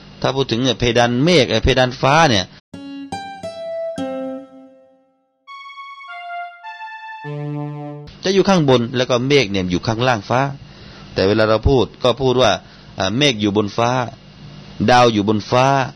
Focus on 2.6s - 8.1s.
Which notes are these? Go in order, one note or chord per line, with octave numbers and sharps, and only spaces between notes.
C#4
G5
E5
C4
C#6
F5
A5
D3